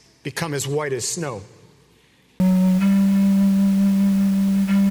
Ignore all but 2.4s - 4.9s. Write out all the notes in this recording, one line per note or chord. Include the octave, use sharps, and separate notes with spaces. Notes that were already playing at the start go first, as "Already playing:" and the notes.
Already playing: F#3
G3
G3